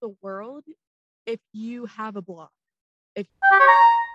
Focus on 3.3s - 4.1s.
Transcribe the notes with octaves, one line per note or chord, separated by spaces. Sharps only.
G5
G4
C#5
A#5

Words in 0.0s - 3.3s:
the world if you have a block, if